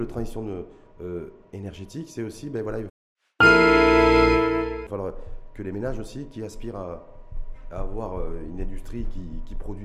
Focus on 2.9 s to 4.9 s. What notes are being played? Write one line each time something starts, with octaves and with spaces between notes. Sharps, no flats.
A#1 E4 A4 A#4 F6 C7 D#7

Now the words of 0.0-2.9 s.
de transition de euh, énergétique, c'est aussi, ben voilà, il va